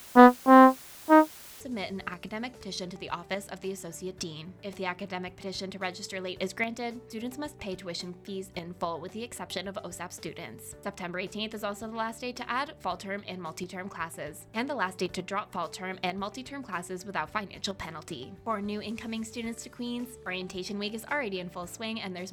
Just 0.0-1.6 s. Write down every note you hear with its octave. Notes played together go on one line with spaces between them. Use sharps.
B3
C4
D#4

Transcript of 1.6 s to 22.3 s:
submit an academic petition to the Office of the Associate Dean. If the academic petition to register late is granted, students must pay tuition fees in full with the exception of OSAP students. September 18th is also the last date to add fall term and multi term classes, and the last date to drop fall term and multi term classes without financial penalty. For new incoming students to Queens, Orientation Week is already in full swing and there's